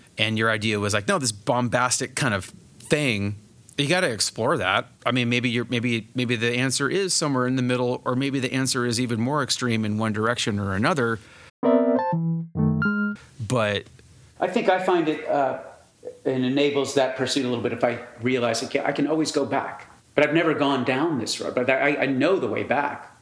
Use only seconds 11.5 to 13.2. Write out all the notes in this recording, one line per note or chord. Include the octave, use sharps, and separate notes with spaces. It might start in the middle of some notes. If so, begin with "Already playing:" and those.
B3 C4 A#4 D5 E5
C5 A5
E3
F#2 D#3 A3
G#3 F6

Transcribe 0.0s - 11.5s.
and your idea was like no this bombastic kind of thing, you got to explore that. I mean maybe you're maybe maybe the answer is somewhere in the middle, or maybe the answer is even more extreme in one direction or another.